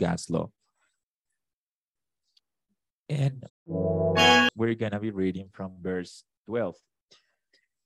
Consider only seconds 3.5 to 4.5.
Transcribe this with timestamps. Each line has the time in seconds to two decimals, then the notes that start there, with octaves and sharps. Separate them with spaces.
3.69 F#2 A2 E3
4.17 B3 E4 F#4 G#5 C#6 F7 G7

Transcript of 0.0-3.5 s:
god's law and